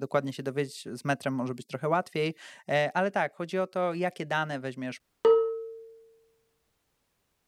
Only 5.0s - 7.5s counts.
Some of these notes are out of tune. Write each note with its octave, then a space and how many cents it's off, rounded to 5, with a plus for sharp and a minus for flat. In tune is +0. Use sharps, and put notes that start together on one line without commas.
A4 +45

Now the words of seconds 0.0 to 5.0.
dokładnie się dowiedzieć. Z metrem może być trochę łatwiej, e, ale tak, chodzi o to, jakie dane weźmiesz